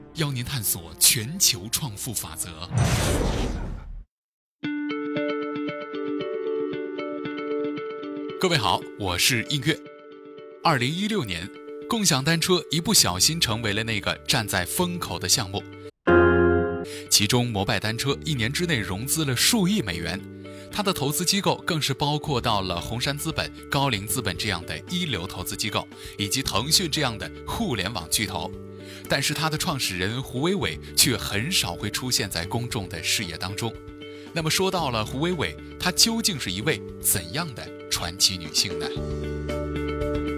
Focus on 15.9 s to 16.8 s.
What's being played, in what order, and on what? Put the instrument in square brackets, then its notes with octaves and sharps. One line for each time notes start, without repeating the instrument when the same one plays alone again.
[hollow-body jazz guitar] F2 F4 G#4 C5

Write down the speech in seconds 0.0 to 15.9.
邀您探索全球创富法则。各位好，我是应月。二零一六年，共享单车一不小心成为了那个站在风口的项目，